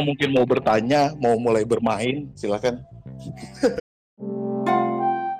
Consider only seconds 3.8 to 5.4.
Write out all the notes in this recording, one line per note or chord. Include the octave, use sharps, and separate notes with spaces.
C3 G3 A3
F4 F5 F#5
G5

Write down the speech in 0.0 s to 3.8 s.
mungkin mau bertanya, mau mulai bermain, silakan.